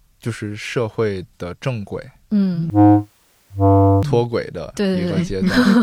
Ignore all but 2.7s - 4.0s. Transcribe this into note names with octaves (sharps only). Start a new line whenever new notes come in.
G#2
G2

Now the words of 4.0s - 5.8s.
脱轨的一个阶段，